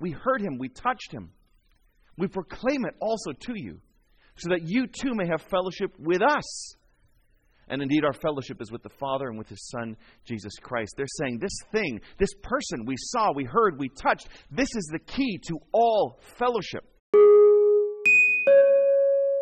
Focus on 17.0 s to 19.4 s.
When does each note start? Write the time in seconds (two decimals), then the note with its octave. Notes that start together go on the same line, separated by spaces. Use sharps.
17.14 G#4
18.06 D#7
18.47 C#5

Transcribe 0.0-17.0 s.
We heard him. We touched him. We proclaim it also to you, so that you too may have fellowship with us. And indeed, our fellowship is with the Father and with His Son, Jesus Christ. They're saying this thing, this person we saw, we heard, we touched, this is the key to all fellowship.